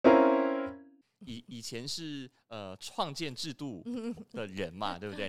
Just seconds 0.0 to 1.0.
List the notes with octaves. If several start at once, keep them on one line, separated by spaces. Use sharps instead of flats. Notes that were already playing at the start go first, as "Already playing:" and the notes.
C4 C#4 E4 A#4 F5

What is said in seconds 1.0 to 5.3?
以以前是呃创建制度的人嘛，对不对？